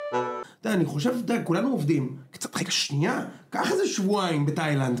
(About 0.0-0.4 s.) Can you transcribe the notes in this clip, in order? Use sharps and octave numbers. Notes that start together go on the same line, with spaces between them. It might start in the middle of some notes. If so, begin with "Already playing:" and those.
Already playing: D5
B2 A4